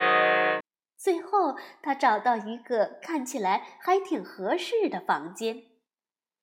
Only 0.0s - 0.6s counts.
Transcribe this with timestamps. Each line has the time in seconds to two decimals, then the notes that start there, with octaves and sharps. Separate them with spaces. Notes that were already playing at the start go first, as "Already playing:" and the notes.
Already playing: G#2 D#3 F#3 D#5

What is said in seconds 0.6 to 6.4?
最后，他找到一个看起来还挺合适的房间。